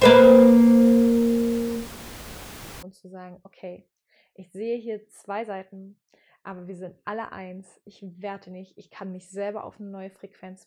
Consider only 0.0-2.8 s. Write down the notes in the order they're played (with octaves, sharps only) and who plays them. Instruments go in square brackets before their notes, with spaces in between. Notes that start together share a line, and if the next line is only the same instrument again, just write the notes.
[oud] A#3 B4 C5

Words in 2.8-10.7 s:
und zu sagen, okay, Ich sehe hier zwei Seiten, aber wir sind alle eins. Ich werte nicht. Ich kann mich selber auf eine neue Frequenz